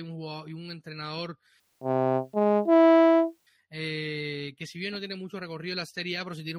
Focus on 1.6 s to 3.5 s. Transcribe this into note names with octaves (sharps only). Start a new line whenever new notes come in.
C3
G#3
E4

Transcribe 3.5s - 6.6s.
eh, que si bien no tiene mucho recorrido en la Serie A, pero sí tiene